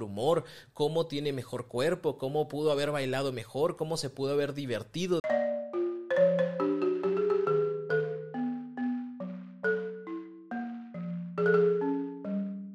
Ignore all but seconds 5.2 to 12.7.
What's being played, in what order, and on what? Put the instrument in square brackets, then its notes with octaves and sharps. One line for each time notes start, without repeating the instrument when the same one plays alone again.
[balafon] D#5
A#3 D5
F4
C5
F3 C#5
C5
D4 G4
F#4
F#3 G4
G#4
G4
D#3 G#4
D#3 A4
B3
B3
F#3
F#3 A4
E4
A#3
F3
F3 G#4
A4
G#4
C#4
G3